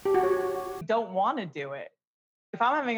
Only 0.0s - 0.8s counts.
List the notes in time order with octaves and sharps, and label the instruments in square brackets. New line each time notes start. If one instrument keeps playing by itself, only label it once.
[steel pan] G4
F#4
C#5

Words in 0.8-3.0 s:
don't want to do it. If I'm having